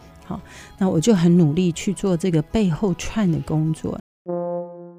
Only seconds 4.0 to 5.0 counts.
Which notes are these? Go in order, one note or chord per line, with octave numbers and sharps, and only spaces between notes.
F3